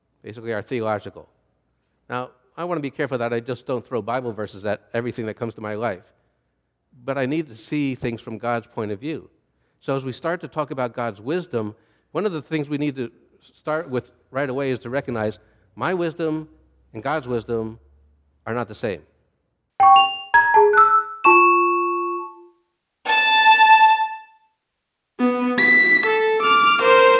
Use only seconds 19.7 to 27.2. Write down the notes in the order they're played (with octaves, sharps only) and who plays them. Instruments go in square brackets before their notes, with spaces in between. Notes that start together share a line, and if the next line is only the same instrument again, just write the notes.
[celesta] G5 C#6
F7
A#5 G#6
G#4 A5
E6 F#6
F4 A5 C#6 E7
[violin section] A5
[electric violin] B3
B6
A4
D6 F6
A#4 C5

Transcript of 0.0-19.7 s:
basically are theological. Now, I want to be careful that I just don't throw Bible verses at everything that comes to my life. But I need to see things from God's point of view. So as we start to talk about God's wisdom, one of the things we need to start with right away is to recognize my wisdom and God's wisdom are not the same.